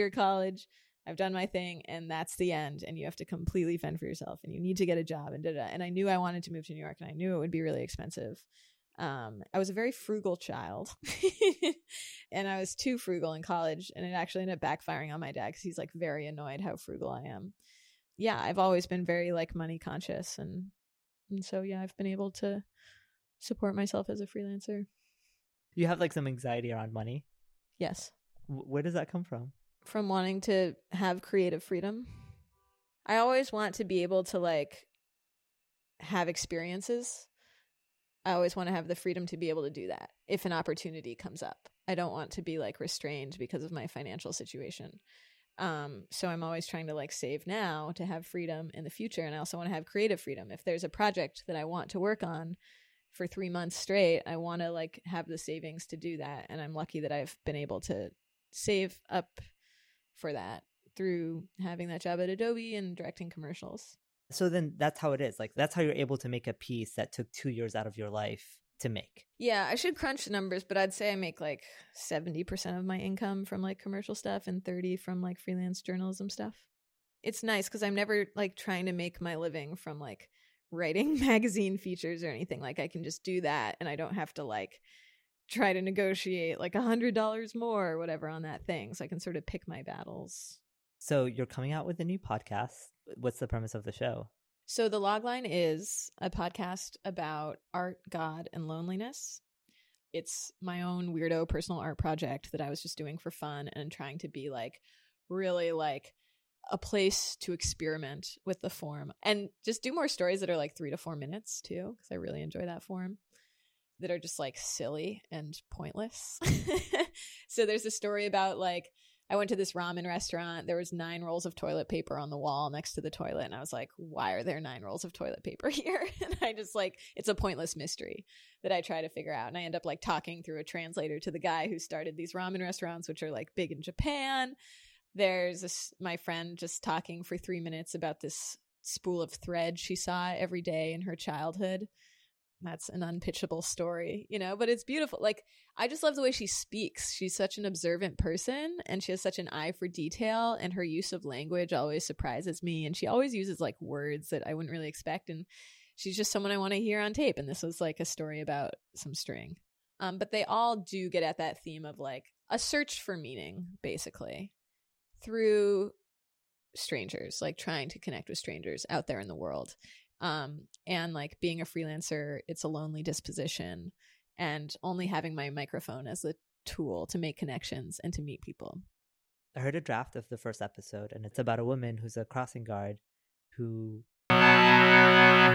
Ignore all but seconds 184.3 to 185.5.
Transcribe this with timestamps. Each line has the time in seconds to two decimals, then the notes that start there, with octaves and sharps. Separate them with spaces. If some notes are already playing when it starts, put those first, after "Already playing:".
Already playing: B2 F#3 B3
184.40 A5